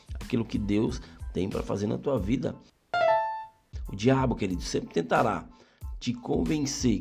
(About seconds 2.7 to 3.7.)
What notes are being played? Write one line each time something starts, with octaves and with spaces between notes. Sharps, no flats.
F5
E5
A5